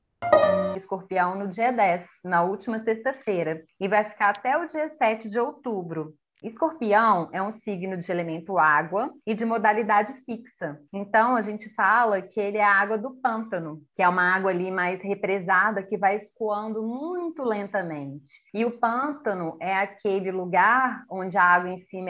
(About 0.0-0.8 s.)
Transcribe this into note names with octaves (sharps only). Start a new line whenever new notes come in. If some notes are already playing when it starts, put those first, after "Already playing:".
F5
D#5
F#2 D5